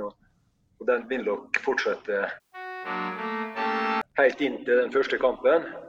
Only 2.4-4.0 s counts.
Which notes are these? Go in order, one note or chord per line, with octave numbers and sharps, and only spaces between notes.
F#4
F#3 G#3 A#3 D4
A3 A#3
A3 A#3 C#4 G4 A4 A5